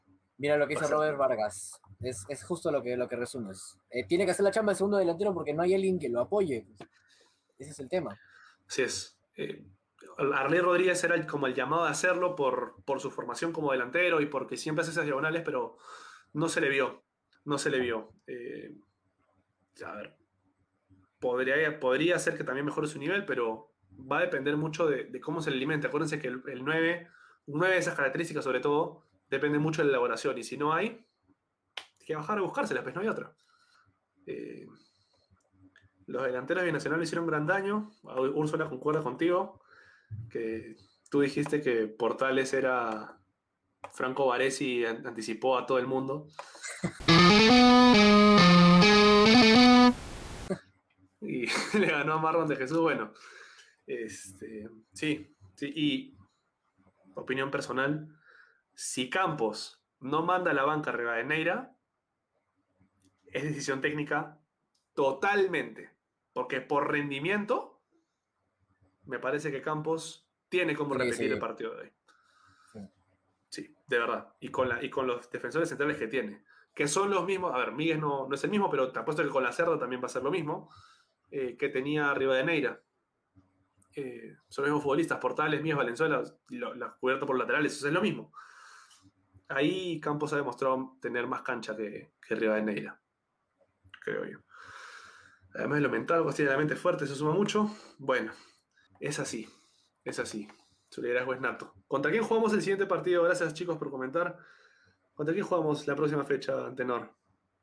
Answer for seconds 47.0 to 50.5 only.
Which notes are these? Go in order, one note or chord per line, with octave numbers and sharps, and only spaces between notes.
E3
F3
G#3
A3
B3
G#3
F3
G#3
A3
B3
A3
B3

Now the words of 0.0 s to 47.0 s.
Mira lo que Pasa. Robert Vargas. Es, es justo lo que, lo que resumes. Eh, tiene que hacer la chamba de segundo delantero porque no hay alguien que lo apoye. Ese es el tema. Así es. Eh, Arley Rodríguez era el- como el llamado a hacerlo por, por su formación como delantero y porque siempre hace esas diagonales, pero no se le vio. No se le vio. Eh, a ver. Podría, podría ser que también mejore su nivel, pero va a depender mucho de, cómo se le alimenta. Acuérdense que el, el 9, un 9 de esas características sobre todo, depende mucho de la elaboración. Y si no hay, hay que bajar a buscárselas, pues no hay otra. Eh, los delanteros binacionales hicieron gran daño. Úrsula concuerda contigo. Que tú dijiste que Portales era Franco Varesi an- anticipó a todo el mundo.